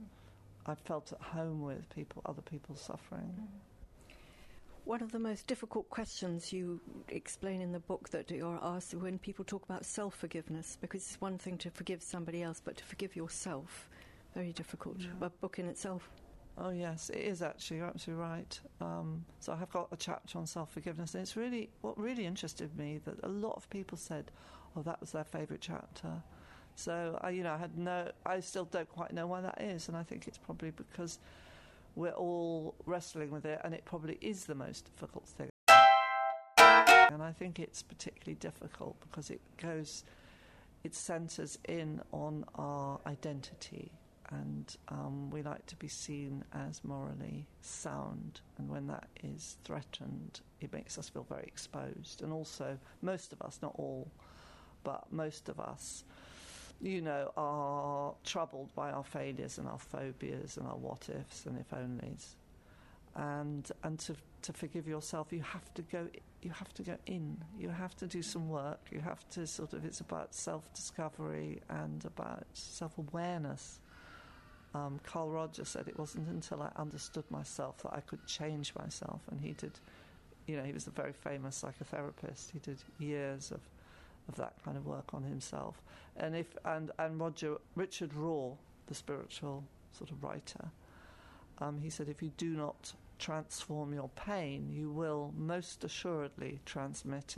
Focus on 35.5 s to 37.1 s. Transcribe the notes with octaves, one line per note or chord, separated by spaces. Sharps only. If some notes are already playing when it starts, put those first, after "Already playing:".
E5 G5 C6
A3 A#3 E4 G5
F4 F#4 A#4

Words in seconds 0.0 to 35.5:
I've felt at home with people, other people suffering. One of the most difficult questions you explain in the book that you're asked when people talk about self forgiveness, because it's one thing to forgive somebody else, but to forgive yourself, very difficult. Yeah. A book in itself. Oh yes, it is actually. You're absolutely right. Um, so I have got a chapter on self forgiveness, and it's really what really interested me that a lot of people said, "Oh, that was their favourite chapter." So I, you know, I had no. I still don't quite know why that is, and I think it's probably because we're all wrestling with it, and it probably is the most difficult thing.